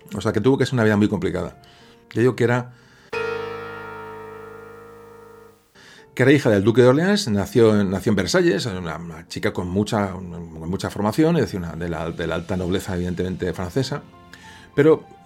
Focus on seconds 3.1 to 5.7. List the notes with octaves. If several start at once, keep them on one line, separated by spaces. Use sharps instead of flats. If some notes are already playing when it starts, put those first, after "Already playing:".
G#1 A4 A#4 A#5 D#7